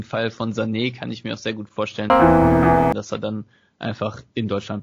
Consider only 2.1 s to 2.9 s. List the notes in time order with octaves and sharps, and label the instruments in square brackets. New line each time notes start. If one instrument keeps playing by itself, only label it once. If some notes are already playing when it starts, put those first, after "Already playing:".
Already playing: [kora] A#3 C4
[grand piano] E2 E3
E1
E2 E3